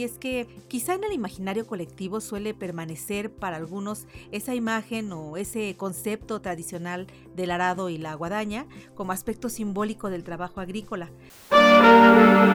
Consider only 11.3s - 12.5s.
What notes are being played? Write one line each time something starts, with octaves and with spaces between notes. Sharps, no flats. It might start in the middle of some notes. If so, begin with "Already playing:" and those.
G3 A#3 D4 D5
A#4
A4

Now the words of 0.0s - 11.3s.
es que quizá en el imaginario colectivo suele permanecer para algunos esa imagen o ese concepto tradicional del arado y la guadaña como aspecto simbólico del trabajo agrícola,